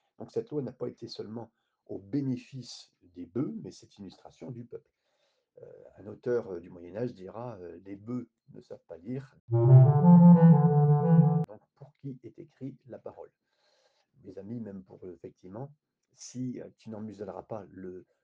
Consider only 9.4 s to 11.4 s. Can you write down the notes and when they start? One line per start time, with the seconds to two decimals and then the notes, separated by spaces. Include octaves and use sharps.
9.50 A#2
9.66 C3
9.84 D3
10.01 F3
10.18 F3
10.34 E3
10.51 D3
10.68 D3
10.86 D3
11.02 E3
11.19 D3